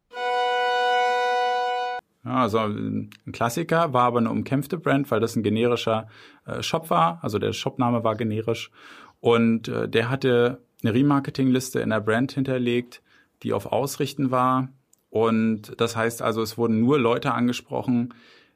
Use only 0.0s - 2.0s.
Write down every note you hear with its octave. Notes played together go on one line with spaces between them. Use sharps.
B4 F#5